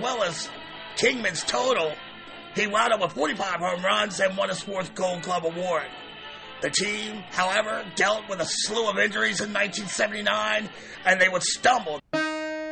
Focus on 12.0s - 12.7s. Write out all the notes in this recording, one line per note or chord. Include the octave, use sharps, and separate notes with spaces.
D#4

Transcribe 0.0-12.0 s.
well as Kingman's total, he wound up with 45 home runs and won his fourth Gold Glove award. The team, however, dealt with a slew of injuries in 1979, and they would stumble